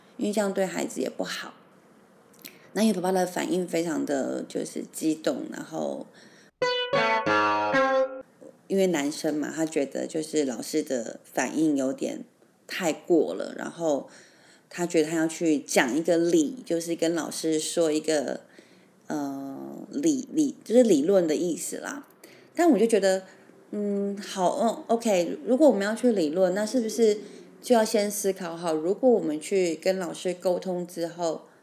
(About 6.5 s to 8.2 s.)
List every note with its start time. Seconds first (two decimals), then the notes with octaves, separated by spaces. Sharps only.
6.62 B4
6.93 A3 B3 C#5
7.26 G#2
7.73 C4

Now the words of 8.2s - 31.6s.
因为男生嘛，他觉得就是老师的反应有点太过了，然后他觉得他要去讲一个理，就是跟老师说一个呃理理，就是理论的意思啦。但我就觉得，嗯，好，嗯，OK，如果我们要去理论，那是不是 就要先思考好，如果我们去跟老师沟通之后，